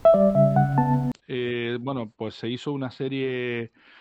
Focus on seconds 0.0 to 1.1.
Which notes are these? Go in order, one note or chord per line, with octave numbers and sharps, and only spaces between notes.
E5
G3 D5
C#3 E5
C#3 F#5
B3 A5